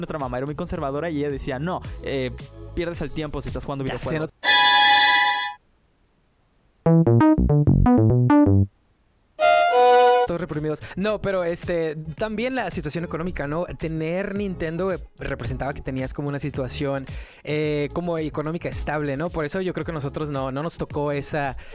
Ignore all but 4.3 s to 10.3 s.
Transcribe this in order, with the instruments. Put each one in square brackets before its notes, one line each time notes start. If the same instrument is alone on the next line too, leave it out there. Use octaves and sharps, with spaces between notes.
[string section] G#5 B5 G#6 A6 B6
[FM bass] E3
A#2
D#4
B1
D3
F#1
B3
A2
B2
D4
G2
[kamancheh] D#5 F5
B4 F#5